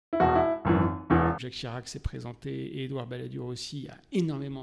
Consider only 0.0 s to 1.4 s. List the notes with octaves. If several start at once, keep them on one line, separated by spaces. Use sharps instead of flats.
E4
E1 E2 B2 F#4
E4
G#1 F#2 E3
E1 E2 E3